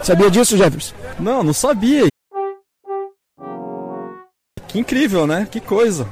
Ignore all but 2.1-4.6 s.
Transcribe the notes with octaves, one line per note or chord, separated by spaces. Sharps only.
G4
G4
E2 C#3 F#3 A#3 G4
F#4